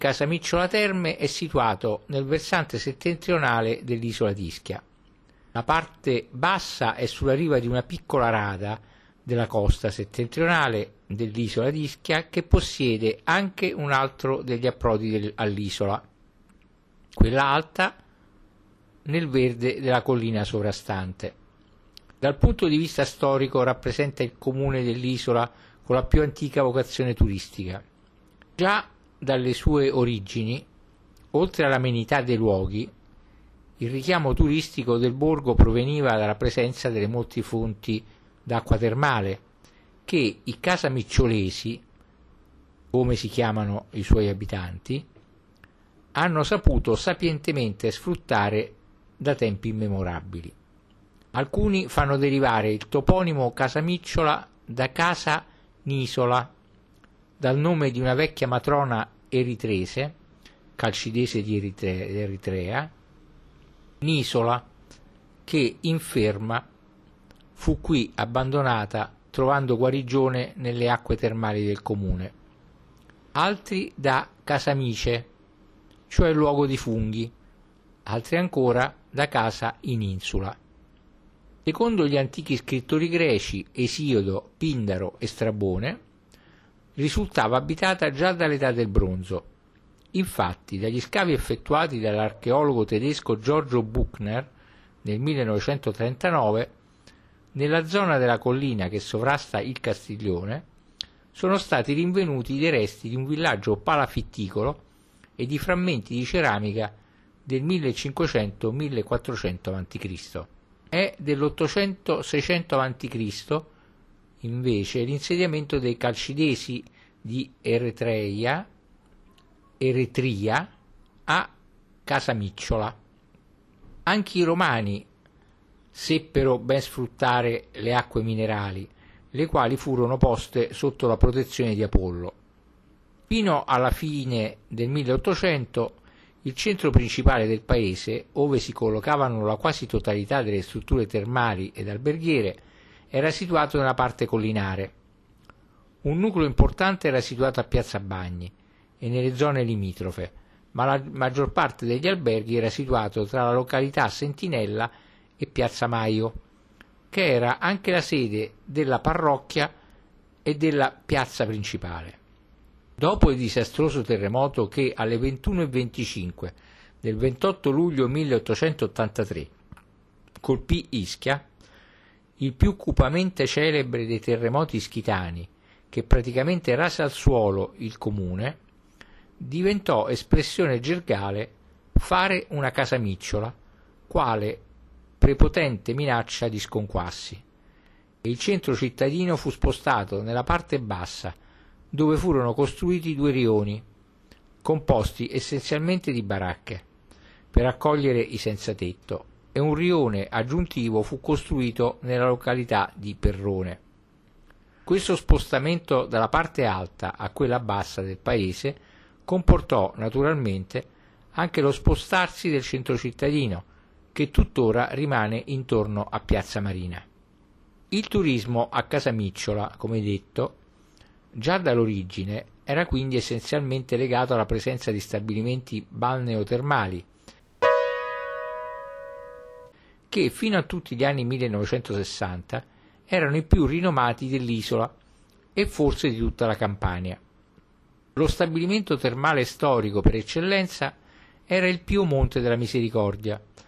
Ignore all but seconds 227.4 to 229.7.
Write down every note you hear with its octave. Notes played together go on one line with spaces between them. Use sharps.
B4 C#5 D#5